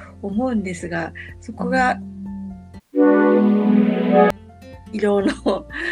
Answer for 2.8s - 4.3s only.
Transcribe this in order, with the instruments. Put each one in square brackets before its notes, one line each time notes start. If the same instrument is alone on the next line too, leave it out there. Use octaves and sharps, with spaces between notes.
[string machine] G#3 B3 [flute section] D4 F#4 B4
[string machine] F#3 A3
[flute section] G#4 D5 F#5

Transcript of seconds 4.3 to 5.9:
療の